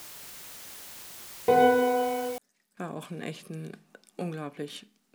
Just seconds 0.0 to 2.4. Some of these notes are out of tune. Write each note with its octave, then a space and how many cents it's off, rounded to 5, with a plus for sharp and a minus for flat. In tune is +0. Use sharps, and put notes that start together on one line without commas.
C4 -45 B4 +0 F#5 +0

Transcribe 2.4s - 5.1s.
war auch ein echten, unglaublich